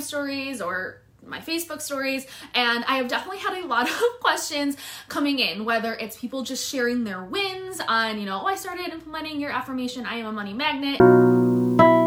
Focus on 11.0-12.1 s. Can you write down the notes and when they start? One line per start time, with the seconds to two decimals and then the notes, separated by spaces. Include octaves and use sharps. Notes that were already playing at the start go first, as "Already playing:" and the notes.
Already playing: B2 F#3 B3 D#4 F4
11.79 E4